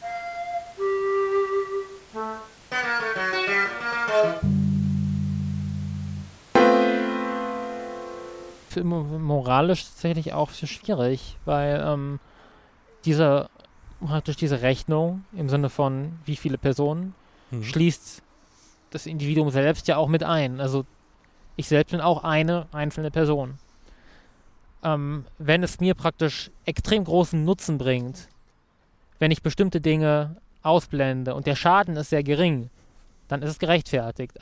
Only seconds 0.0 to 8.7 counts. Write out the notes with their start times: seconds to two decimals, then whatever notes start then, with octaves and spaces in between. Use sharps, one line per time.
0.02 F5
0.78 G4
2.12 A3
2.72 B3
2.83 A#3
3.00 A3
3.16 F#3
3.33 F#4
3.47 G3
3.65 A#2
3.80 A#3
3.92 A#3
4.08 G#3
4.23 E3
4.42 F#2 D3 G3
6.55 A3 B3 C4 F4 B4 G5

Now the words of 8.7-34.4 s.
für moralisch tatsächlich auch für schwierig, weil ähm, diese praktisch diese Rechnung im Sinne von wie viele Personen mhm. schließt das Individuum selbst ja auch mit ein. Also ich selbst bin auch eine einzelne Person. Ähm, wenn es mir praktisch extrem großen Nutzen bringt, wenn ich bestimmte Dinge ausblende und der Schaden ist sehr gering, dann ist es gerechtfertigt.